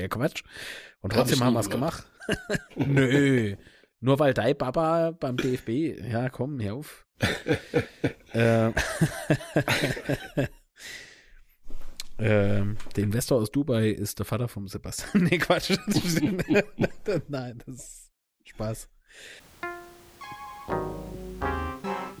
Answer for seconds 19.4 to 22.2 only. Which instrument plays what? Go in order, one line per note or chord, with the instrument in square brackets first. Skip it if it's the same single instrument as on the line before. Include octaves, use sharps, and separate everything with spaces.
[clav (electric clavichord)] F4
[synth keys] G#5 C6 C#6
[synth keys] G#1 F#3 [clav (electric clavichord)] E2 G2 D#3
[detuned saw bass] D#2 [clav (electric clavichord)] C#3 C#4 [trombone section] C4 G4
[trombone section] G#1 F#3 C4 [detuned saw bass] G3 [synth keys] G#5 E6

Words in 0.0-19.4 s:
wäre Quatsch. Und trotzdem haben wir es gemacht. Nö. Nur weil dein Papa beim DFB, ja komm, hör auf. ähm, ähm, der Investor aus Dubai ist der Vater vom Sebastian. nee, Quatsch. Nein, das ist Spaß.